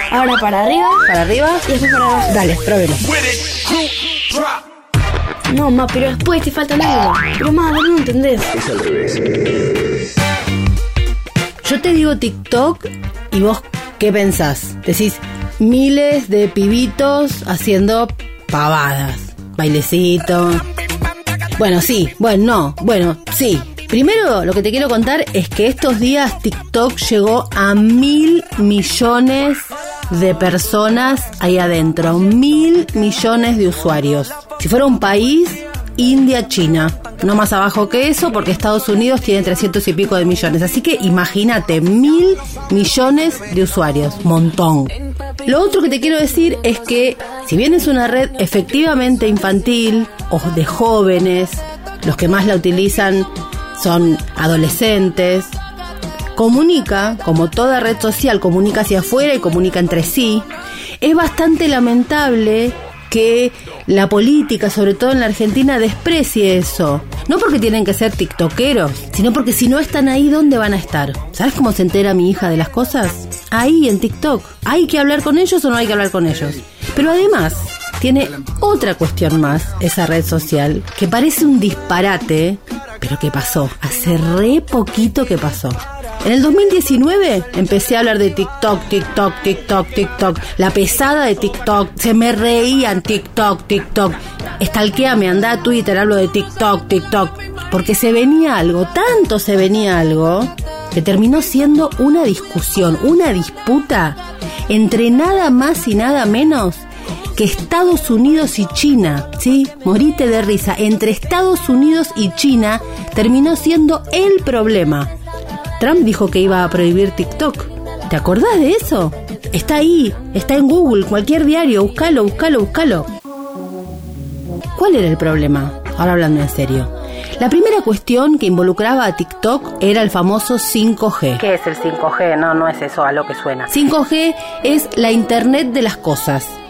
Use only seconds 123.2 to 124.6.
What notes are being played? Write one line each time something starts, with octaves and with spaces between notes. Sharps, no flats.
C#4
F#3
D#2
C#3
F3